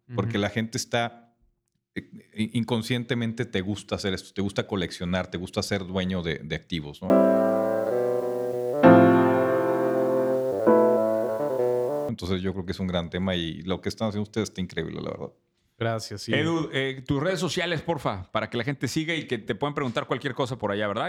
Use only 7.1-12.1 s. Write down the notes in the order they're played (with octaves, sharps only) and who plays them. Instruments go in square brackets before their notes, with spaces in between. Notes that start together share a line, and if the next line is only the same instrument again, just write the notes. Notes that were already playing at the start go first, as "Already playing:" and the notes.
Already playing: [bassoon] A2 [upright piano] G3 C4 E4
[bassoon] A2
B2
B2
B2
D3
[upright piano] A2 F3 C4 F4 [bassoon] C3
[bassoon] G2
A2
[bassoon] B2 [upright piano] A3 E4 B4
[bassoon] A2
B2
A2
D3
C3
B2
D3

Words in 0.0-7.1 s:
Porque la gente está inconscientemente te gusta hacer esto, te gusta coleccionar, te gusta ser dueño de, activos, ¿no?